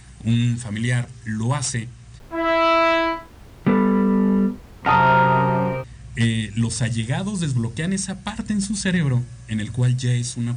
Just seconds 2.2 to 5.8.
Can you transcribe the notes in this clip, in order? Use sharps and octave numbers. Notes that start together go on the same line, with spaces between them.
E4
G3 B3 A4 B4
C2 F#2 C3 A#4 C5 F#5 A5 D#6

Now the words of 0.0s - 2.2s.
un familiar, lo hace,